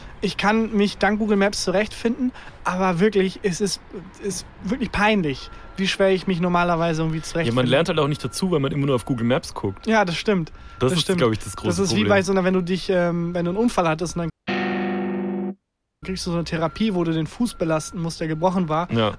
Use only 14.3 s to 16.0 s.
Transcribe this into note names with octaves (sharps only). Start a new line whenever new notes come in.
G3 B3 F4 F#4